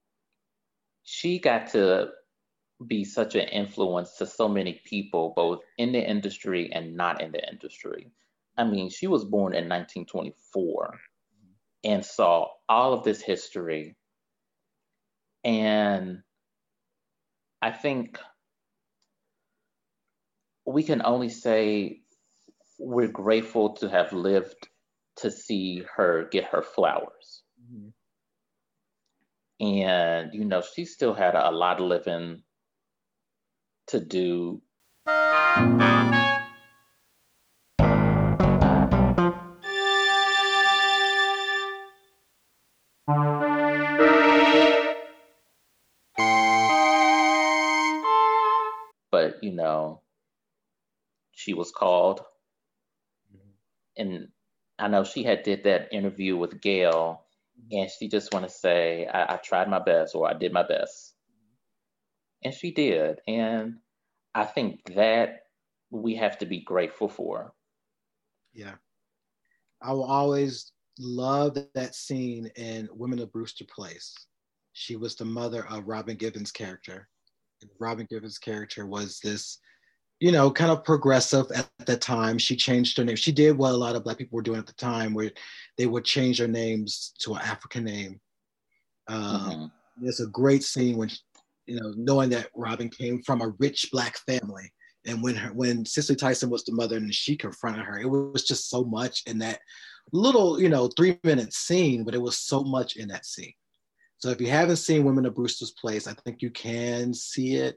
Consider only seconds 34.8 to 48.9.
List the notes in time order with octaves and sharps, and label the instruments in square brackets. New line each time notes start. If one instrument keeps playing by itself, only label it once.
[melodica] D#4 D#5 F5
[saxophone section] D#3 F4
[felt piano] G#1 A#2
[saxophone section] G#2 [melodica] G3 D5 D6
[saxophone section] C#5 [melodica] G#5
[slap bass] G#1 A#2
F#1 F#3
G1 C2 F2
B1 G3
F3
[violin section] G4 A6
[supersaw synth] D3
D4
D4 D#4 A#4 E5
[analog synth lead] A2 [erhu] G5 [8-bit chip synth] C6 C7 C#7
[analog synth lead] D#4
[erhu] A4 [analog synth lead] C6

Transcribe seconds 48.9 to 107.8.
but, you know, she was called. Mm-hmm. And I know she had did that interview with mm-hmm. And she just want to say, I, I tried my best or I did my best. And she did. And I think that we have to be grateful for. Yeah. I will always love that scene in Women of Brewster Place. She was the mother of Robin Givens' character. And Robin Givens' character was this, you know, kind of progressive at the time. She changed her name. She did what a lot of Black people were doing at the time, where they would change their names to an African name. Um, mm-hmm. It's a great scene when, you know, knowing that Robin came from a rich Black family and when her, when Cicely Tyson was the mother and she confronted her, it was just so much in that little, you know, three minute scene, but it was so much in that scene. So if you haven't seen Women of Brewster's Place, I think you can see it.